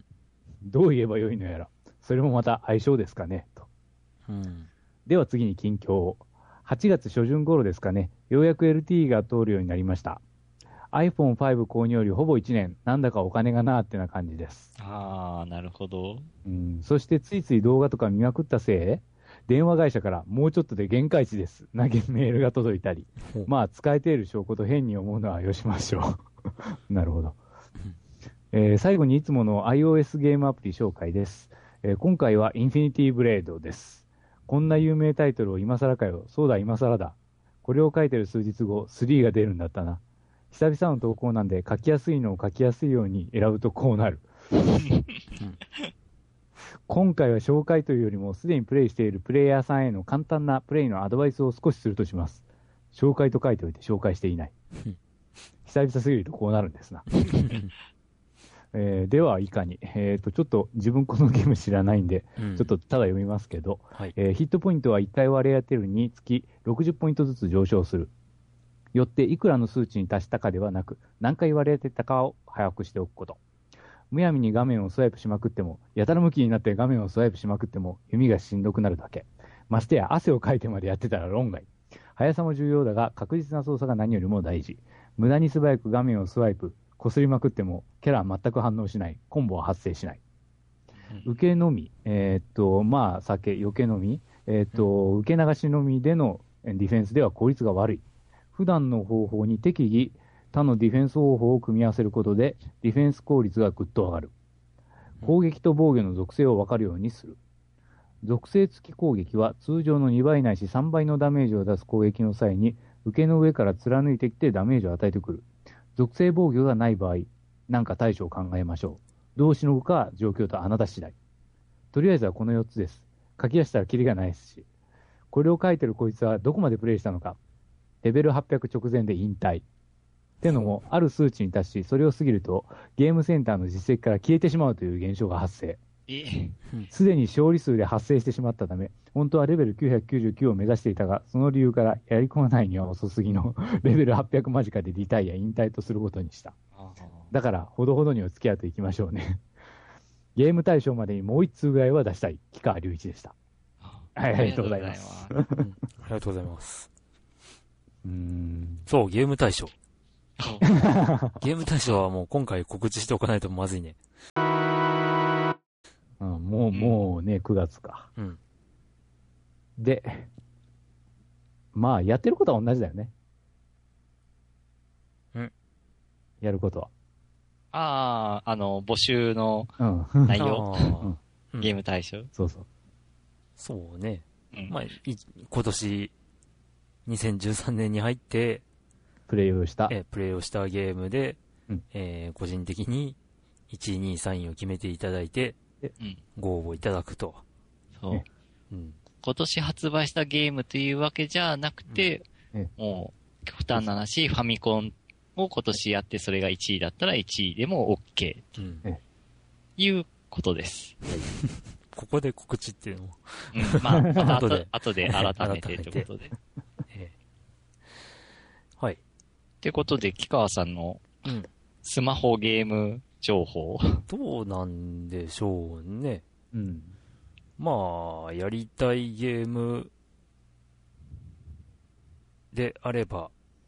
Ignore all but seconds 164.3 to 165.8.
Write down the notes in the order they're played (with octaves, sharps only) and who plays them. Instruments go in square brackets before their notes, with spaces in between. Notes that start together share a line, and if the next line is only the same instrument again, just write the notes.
[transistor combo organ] D#3 E4 F#4 B4